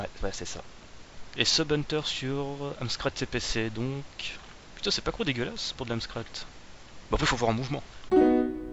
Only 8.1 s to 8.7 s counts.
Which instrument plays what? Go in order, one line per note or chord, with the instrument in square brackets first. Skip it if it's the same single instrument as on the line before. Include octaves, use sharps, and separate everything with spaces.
[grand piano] F#4
D#4
B3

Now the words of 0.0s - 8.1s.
Ouais, ouais, c'est ça. Et Subhunter sur Amstrad CPC, donc. Putain, c'est pas trop dégueulasse pour de l'Amstrad. Bon, après, faut voir en mouvement.